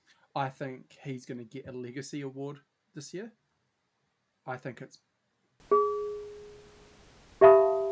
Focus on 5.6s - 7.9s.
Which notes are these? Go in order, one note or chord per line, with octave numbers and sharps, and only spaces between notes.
G#4
G4 E5 F5 A5 B5 D#6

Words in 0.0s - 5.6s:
I think he's going to get a legacy award this year. I think it's.